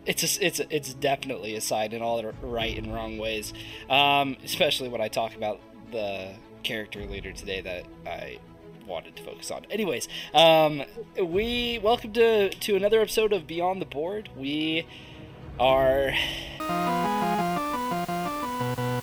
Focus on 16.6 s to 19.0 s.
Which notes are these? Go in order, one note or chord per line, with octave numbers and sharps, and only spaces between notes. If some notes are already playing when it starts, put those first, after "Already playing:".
Already playing: D#4
F3
B3
G#3
F3
F3
D4
B3
F3
F3
D4
B3
B2
B2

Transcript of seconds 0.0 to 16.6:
it's a, it's a, it's definitely a sign in all the right and wrong ways. Um, especially when I talk about the character later today that I wanted to focus on. Anyways, um, we welcome to to another episode of Beyond the Board. We are